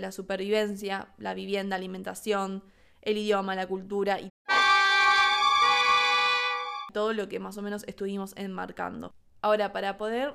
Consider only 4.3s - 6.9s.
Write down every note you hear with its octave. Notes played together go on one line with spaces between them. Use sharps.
G4 G#5 C#6 D6
B4